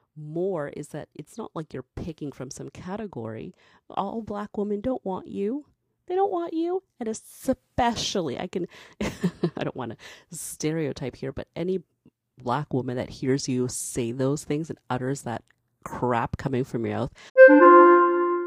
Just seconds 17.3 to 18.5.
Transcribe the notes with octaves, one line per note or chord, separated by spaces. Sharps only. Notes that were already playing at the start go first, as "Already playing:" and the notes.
C5
D4
F4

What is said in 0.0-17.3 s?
more is that it's not like you're picking from some category. All black women don't want you. They don't want you. And especially i can i don't want to stereotype here but any black woman that hears you say those things and utters that crap coming from your mouth,